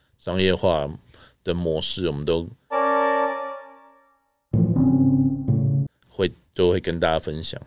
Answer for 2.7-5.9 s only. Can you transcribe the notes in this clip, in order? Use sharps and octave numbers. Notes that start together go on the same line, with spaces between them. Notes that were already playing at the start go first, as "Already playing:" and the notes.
C#4 A#4 D5 A5
A2 E3 F3
G#1 C#3 C4 C#4
A2 C#3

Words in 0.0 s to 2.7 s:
商业化的模式，我们都